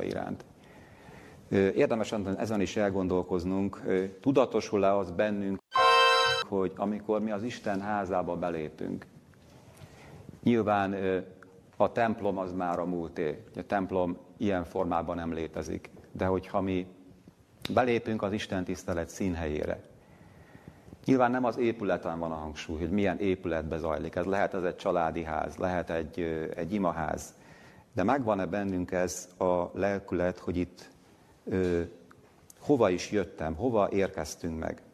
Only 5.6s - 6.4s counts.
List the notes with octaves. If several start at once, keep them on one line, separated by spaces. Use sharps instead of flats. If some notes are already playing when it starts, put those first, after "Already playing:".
A#4 C5 E5 F#5 C6 E6 G6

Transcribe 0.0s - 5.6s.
iránt. Érdemes ezen is elgondolkoznunk, tudatosul-e az bennünk,